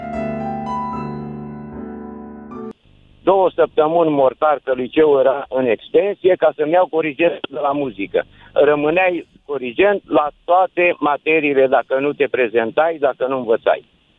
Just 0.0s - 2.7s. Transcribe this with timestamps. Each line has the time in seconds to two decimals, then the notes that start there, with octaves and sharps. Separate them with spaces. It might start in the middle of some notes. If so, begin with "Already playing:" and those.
Already playing: D2 D3 G3 B3 E5 F5
0.13 D2 D3 G3 B3 E5
0.40 G5
0.66 B5
0.92 D2 D3 G3 B3 E6
1.72 D2 D3 G3 B3
2.51 B2 A3 D6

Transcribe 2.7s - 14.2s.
două săptămâni mortar că liceul era în extensie ca să-mi iau corigent de la muzică. Rămâneai corigent la toate materiile dacă nu te prezentai, dacă nu învățai.